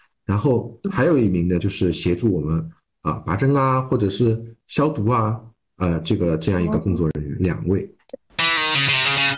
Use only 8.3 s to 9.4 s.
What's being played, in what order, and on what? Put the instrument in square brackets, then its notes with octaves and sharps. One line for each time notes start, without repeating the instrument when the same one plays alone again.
[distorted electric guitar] E3
D#3
C#3
C#3
C3
C#3
C#3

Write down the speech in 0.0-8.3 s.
然后还有一名呢，就是协助我们啊拔针啊，或者是消毒啊，呃，这个这样一个工作人员，两位